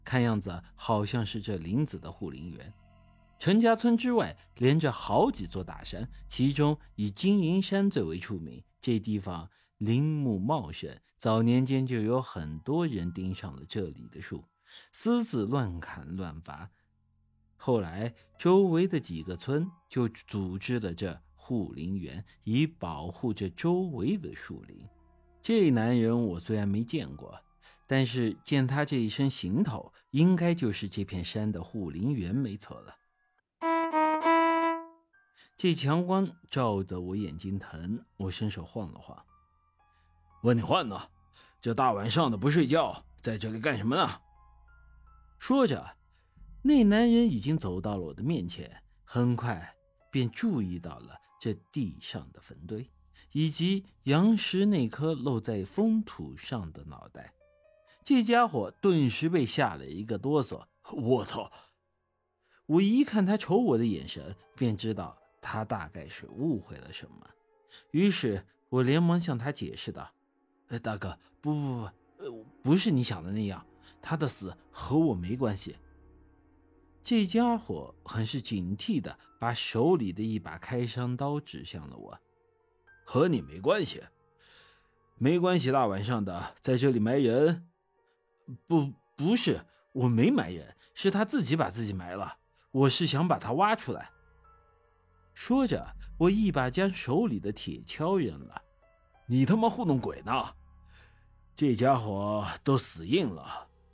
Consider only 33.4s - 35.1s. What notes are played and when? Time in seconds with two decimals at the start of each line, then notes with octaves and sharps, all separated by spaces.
33.62 E4
33.93 D#4
34.23 E4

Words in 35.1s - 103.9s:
这强光照得我眼睛疼，我伸手晃了晃，问你话呢？这大晚上的不睡觉，在这里干什么呢？说着，那男人已经走到了我的面前，很快便注意到了这地上的坟堆，以及杨石那颗露在封土上的脑袋。这家伙顿时被吓了一个哆嗦。我操！我一看他瞅我的眼神，便知道他大概是误会了什么。于是我连忙向他解释道：“哎，大哥，不不不，呃，不是你想的那样，他的死和我没关系。”这家伙很是警惕的把手里的一把开山刀指向了我：“和你没关系，没关系。大晚上的在这里埋人。”不，不是，我没埋人，是他自己把自己埋了。我是想把他挖出来。说着，我一把将手里的铁锹扔了。你他妈糊弄鬼呢？这家伙都死硬了，